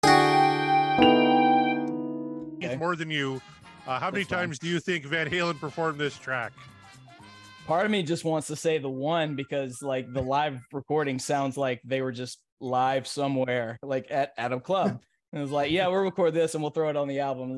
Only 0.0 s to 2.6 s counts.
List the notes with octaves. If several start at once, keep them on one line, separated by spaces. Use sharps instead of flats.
D3 D4 E4 F#4 G#4 G5
B3 D#4 E4 A4 F7